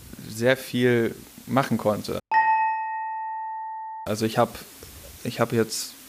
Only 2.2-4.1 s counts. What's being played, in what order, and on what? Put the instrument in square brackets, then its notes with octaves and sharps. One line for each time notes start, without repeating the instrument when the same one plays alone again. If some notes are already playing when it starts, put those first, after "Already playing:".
[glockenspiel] A5 A#6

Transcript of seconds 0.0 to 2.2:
sehr viel machen konnte.